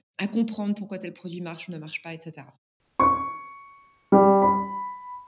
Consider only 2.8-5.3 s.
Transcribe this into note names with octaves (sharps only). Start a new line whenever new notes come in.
C#6
G3
B5